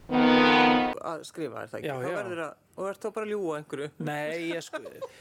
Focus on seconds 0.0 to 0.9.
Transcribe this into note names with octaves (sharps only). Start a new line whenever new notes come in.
F2 D#3 B3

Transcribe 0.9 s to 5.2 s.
að skrifa, er það ekki? Já, þá já. verður að, og ert þá bara að ljúa einhverju. Nei, ég sko